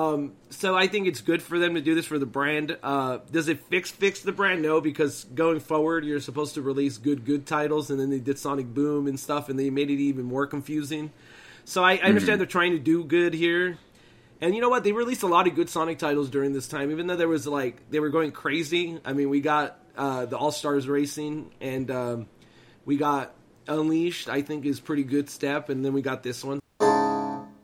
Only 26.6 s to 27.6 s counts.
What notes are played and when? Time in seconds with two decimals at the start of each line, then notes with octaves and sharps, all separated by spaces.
26.81 G#2 C#3 D#4 E4 A5 C6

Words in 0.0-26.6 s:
So I think it's good for them to do this for the brand. Uh, does it fix fix the brand? No, because going forward, you're supposed to release good good titles, and then they did Sonic Boom and stuff, and they made it even more confusing. So I, I understand they're trying to do good here. And you know what? They released a lot of good Sonic titles during this time, even though there was like they were going crazy. I mean, we got uh, the All Stars Racing, and um, we got Unleashed. I think is pretty good step, and then we got this one.